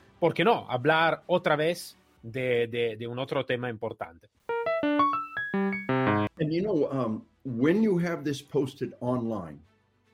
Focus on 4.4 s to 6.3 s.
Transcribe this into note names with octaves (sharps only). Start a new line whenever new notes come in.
A#4
E5
D4
C#6
E6
G#6
G3
C#7
C3
G#2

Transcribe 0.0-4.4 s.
¿por qué no?, hablar otra vez de, de, de un otro tema importante.